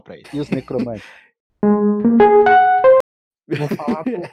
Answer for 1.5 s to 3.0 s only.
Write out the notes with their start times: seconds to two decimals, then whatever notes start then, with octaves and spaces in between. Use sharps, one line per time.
1.63 G#3
2.05 A#3
2.20 G#4
2.46 F#5
2.84 C5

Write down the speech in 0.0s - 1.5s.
pra isso. E os necromantes?